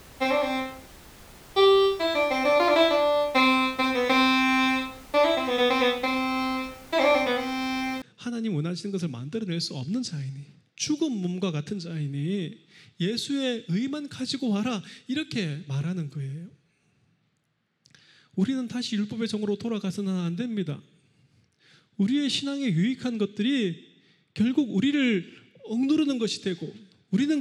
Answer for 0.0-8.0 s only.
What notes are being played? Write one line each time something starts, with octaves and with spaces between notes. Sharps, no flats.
C4
D4
C4
G4
E4
D4
C4
D4
F4
D4
E4
D4
C4
C4
B3
C4
D4
E4
C4
B3
B3
C4
B3
C4
E4
C4
D4
C4
B3
C4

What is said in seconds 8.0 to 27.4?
하나님 원하시는 것을 만들어낼 수 없는 자이니 죽은 몸과 같은 자이니 예수의 의만 가지고 와라 이렇게 말하는 거예요. 우리는 다시 율법의 정으로 돌아가서는 안 됩니다. 우리의 신앙에 유익한 것들이 결국 우리를 억누르는 것이 되고 우리는